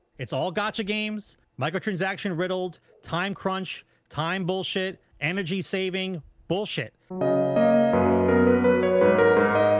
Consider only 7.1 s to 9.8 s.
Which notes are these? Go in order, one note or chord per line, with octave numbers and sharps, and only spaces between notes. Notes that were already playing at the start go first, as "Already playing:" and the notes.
Already playing: F#3
C#3 D#5
A#3 D#5
F#2 B4
B3 A#4
B4
F#3 B4
C#5
G#2 B4
A#4
G#2
D#5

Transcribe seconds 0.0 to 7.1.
It's all gotcha games, microtransaction riddled, time crunch, time bullshit, energy saving bullshit.